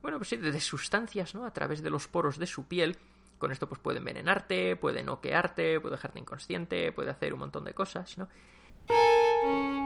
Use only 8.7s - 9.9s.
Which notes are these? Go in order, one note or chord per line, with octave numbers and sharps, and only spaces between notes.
A4 A#4 G#5
C#4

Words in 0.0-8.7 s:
bueno, pues sí, de, sustancias, ¿no? A través de los poros de su piel. Con esto pues puede envenenarte, puede noquearte, puede dejarte inconsciente, puede hacer un montón de cosas, ¿no?